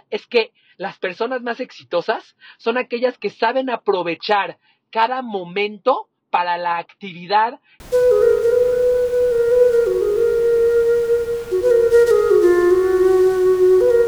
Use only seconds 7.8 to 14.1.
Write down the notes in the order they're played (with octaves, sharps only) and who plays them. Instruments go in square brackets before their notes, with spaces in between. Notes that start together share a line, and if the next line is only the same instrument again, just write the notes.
[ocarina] B4
G#4
A#4
A#4
B4
B4
A#4
B4
A#4
F#4
G#4
A#4
F#4
B4
A#4
A#4
A#4
G#4
F#4
F4
F#4
B4
A#4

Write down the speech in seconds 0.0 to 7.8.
es que las personas más exitosas son aquellas que saben aprovechar cada momento para la actividad